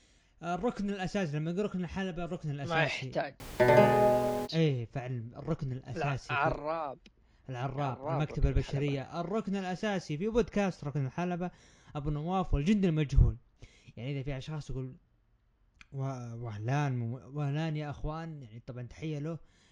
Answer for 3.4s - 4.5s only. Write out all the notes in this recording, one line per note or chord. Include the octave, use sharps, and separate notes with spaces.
B2
D3
G#3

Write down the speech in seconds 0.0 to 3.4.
الركن الأساسي لما يقول ركن الحلبه الركن الأساسي. ما يحتاج.